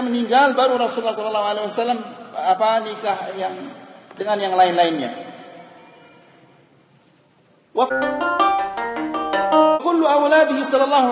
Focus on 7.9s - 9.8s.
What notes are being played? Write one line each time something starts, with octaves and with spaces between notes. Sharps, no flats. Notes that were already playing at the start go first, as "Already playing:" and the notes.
Already playing: C3
D4
F4
G4
G3
A#3
D#3
G4
G3
D#4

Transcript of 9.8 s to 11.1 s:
kullu awladihi sallallahu